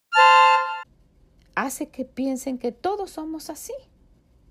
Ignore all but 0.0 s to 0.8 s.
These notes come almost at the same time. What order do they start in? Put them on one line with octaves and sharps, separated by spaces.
F6 A5 C5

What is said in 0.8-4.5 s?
hace que piensen que todos somos así.